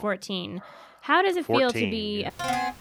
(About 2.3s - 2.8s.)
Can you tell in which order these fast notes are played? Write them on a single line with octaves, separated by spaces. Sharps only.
F4 C4 B3 G#4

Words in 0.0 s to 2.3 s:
14. How does it 14, feel to be yeah.